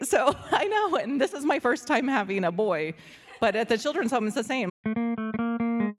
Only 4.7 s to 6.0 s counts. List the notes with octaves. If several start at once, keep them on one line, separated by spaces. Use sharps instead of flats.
A3
A#3
A3
A3
A#3
A#3
G#3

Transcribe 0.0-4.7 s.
So I know, and this is my first time having a boy, but at the children's home it's the same.